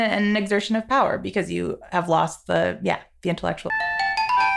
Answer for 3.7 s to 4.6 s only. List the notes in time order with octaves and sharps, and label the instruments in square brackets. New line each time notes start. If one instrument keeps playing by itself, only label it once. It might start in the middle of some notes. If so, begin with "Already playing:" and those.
Already playing: [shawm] A5
[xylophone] F5
G5
A5
B5
[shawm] G5 [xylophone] A5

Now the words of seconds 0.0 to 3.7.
an exertion of power because you have lost the yeah, the intellectual